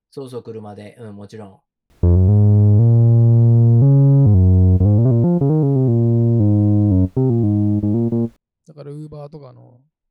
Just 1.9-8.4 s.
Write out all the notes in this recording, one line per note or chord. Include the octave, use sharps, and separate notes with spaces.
F2
F#2
G#2
A#2
C#3
G#2
F#2
F#2
G#2
A#2
C3
A#2
F3
C#3
D#3
C#3
C3
A#2
G#2
F#2
C3
A#2
G#2
G#2
A#2
A#2